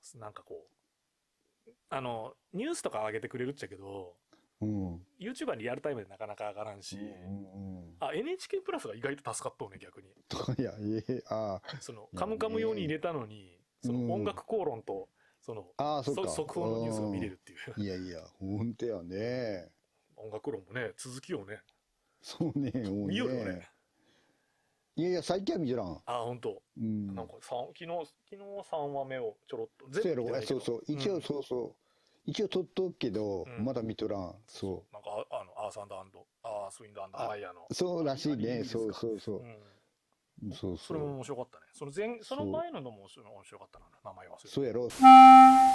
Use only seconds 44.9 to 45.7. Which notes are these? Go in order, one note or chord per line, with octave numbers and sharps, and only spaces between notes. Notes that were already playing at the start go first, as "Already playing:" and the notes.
C4